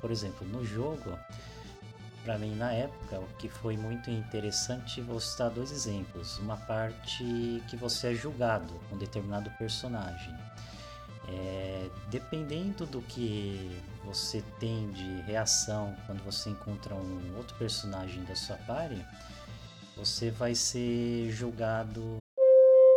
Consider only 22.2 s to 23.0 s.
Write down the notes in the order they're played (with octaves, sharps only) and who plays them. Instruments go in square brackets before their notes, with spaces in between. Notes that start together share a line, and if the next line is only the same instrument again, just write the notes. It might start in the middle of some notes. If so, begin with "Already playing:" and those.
[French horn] C5